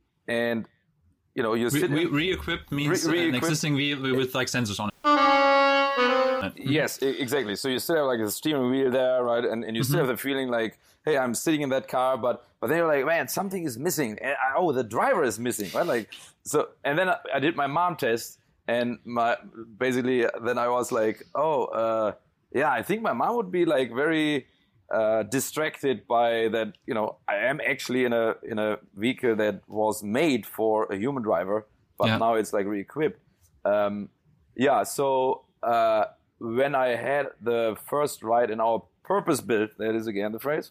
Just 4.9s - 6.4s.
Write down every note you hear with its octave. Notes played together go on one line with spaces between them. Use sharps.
D4
C#4
B3
C4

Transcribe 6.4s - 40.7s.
it. Yes, e- exactly. So you still have like a steering wheel there, right? And, and you still have the feeling like, hey, I'm sitting in that car, but but then you're like, man, something is missing. And, I- oh, the driver is missing, right? Like so. And then I, I did my mom test, and my basically then I was like, oh, uh, yeah, I think my mom would be like very uh, distracted by that. You know, I am actually in a in a vehicle that was made for a human driver, but Yeah. now it's like re-equipped. Um, yeah, so uh, when I had the first ride in our purpose built, that is again the phrase,